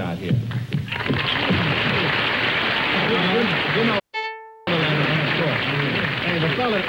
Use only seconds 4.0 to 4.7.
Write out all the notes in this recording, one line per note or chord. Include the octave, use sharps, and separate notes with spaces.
A4